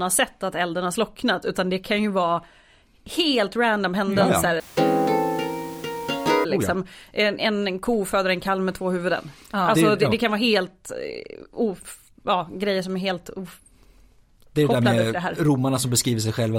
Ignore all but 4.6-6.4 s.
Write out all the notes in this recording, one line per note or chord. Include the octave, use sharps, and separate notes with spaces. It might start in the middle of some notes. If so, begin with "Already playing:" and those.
E3 G#3 C4 C#4
A4
A#4
A#4
C#4 F5
D#4 G#4 A#4 B4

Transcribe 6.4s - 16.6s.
Oh, liksom. en, en ko föder en kalv med två huvuden. Ja. Alltså Det- det, ja. det kan vara helt, of, ja, grejer som är helt of, Det är det där med det romarna som beskriver sig själva